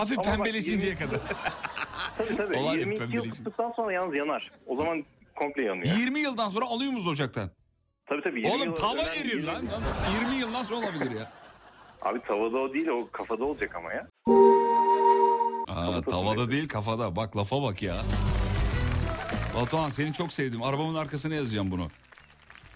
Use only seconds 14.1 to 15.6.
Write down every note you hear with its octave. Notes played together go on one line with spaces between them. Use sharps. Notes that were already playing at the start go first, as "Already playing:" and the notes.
A#3 G4 A#4 A#5